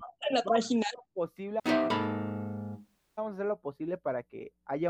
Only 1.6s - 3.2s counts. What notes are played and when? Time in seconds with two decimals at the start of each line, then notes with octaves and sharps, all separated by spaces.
1.66 B3 D#4 G4 C5 E5
1.90 G#2 A#3 A4 B5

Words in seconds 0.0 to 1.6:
la página. posible,